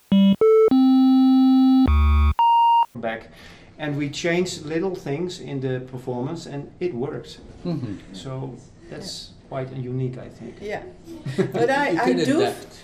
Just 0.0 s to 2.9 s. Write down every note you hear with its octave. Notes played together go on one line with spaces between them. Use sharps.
G3
A4
C4
D2
A#5